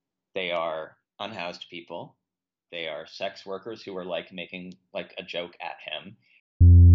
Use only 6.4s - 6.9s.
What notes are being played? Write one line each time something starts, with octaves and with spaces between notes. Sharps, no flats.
F2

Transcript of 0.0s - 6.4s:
They are unhoused people. They are sex workers who are like making like a joke at him.